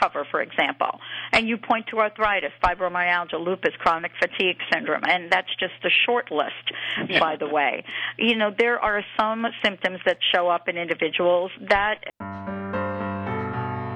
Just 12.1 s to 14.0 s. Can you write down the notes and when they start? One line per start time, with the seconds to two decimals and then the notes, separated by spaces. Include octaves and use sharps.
12.20 G2
12.47 G3
12.73 G2 C5
13.00 G2
13.26 B2 A4
13.53 B2